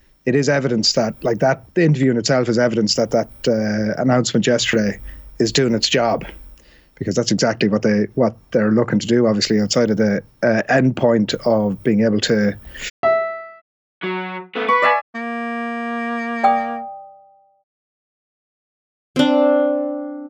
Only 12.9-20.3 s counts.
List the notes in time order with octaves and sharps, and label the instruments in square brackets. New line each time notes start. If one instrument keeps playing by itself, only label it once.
[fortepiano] E5
[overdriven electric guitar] F#3
A3 B3
[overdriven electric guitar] B4 [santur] C#6
[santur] D5 E5 G#5
[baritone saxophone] A#3
[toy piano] D5 G5 D#6
[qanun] C4 D4